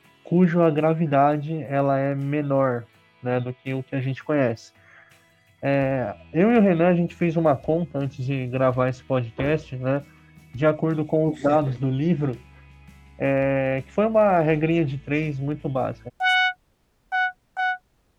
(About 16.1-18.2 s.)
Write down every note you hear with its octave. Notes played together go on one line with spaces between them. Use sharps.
F#5
F#5
F#5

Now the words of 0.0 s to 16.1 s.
cujo a gravidade ela é menor, né, do que o que a gente conhece. É, eu e o Renan a gente fez uma conta antes de gravar esse podcast, né? De acordo com os dados do livro, é, que foi uma regrinha de três muito básica.